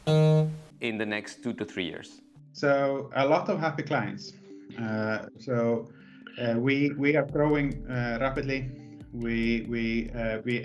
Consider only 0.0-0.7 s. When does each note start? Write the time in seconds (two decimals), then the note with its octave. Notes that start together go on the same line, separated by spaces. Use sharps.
0.07 D#3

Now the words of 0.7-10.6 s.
in the next two to three years. So, a lot of happy clients. Uh, so, uh, we we are growing rapidly. We we we